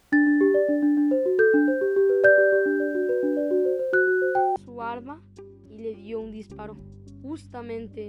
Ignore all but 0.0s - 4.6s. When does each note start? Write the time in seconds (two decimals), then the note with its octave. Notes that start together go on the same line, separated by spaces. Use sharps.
0.12 D4 A6
0.27 D4
0.41 G4
0.54 D5
0.69 D4
0.82 D4
0.97 D4
1.11 C5
1.26 F#4
1.39 A4 G6
1.54 D4
1.68 C5
1.81 G4
1.96 G4
2.09 B4
2.24 D5 G6
2.38 G4
2.52 G4
2.66 D4
2.80 D5
2.95 F#4
3.09 B4
3.23 D4
3.37 D5
3.51 F#4
3.65 C5
3.79 C5
3.93 F#4 F#6
4.07 F#4
4.22 C5
4.35 F#4 G5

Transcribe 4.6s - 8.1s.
su arma y le dio un disparo justamente